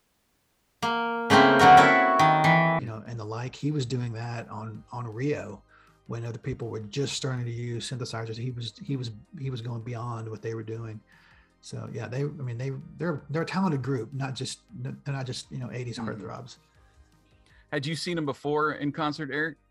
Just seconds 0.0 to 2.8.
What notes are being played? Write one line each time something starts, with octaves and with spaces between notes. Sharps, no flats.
A#3
C#3 A3 A#3 C4 E4
D3 F#3 F#4 A#4
E4 F#4 A4 C#5 E5
D#3
E3